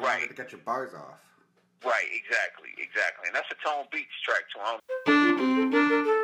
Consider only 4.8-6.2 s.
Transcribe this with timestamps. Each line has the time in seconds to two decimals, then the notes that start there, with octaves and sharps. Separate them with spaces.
4.89 C5
5.06 D4 A4
5.22 F4
5.39 C4 G4
5.56 A4
5.72 D4 A#4
5.89 A#4
6.05 A4